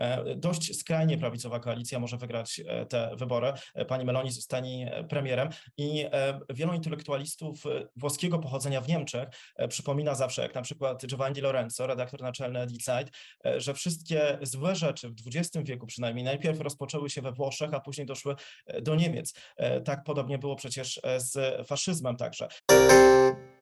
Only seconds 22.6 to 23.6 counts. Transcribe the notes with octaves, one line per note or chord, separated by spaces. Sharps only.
C2 A#4 D5
C3 A4 C5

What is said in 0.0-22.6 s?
dość skrajnie prawicowa koalicja może wygrać wygrać te wybory. Pani Meloni zostanie premierem i wielu intelektualistów włoskiego pochodzenia w Niemczech przypomina zawsze, jak na przykład Giovanni Lorenzo, redaktor naczelny Die Zeit, że wszystkie złe rzeczy w XX wieku przynajmniej najpierw rozpoczęły się we Włoszech, a później doszły do Niemiec. Tak podobnie było przecież z faszyzmem także.